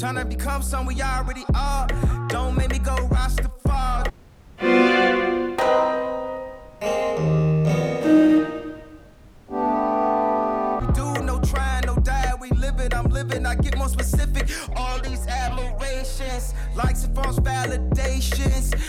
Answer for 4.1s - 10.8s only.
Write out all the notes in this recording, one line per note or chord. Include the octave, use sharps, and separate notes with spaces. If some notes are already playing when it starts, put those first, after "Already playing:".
G3 B3 F4 F#4 C5 D5
C4 B4 D#5 A#5
G#3 A#3 C4
D#2
F2 A#2 B3
A#2 D#4
A3 B3 D4 G4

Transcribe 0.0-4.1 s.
Trying to become some we already are. Don't make me go Rastafari.